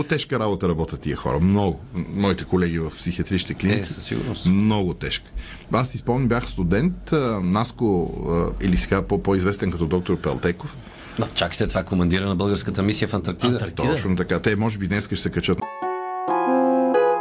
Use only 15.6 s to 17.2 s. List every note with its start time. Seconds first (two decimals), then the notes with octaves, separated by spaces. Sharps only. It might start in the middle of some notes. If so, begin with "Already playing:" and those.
15.61 C#5 A5
15.82 F#4
16.28 F3 E4 G#5
16.47 C4
16.94 G#4 B4 G#5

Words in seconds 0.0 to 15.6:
тежка работа работят тия хора. Много. Моите колеги в психиатричните клиники. Е, със сигурност. Много тежка. Аз си спомням, бях студент, Наско, или сега по- по-известен като доктор Пелтеков. Но чакайте, това е командира на българската мисия в Антарктида. Антарктида. Точно така. Те може би днес ще се качат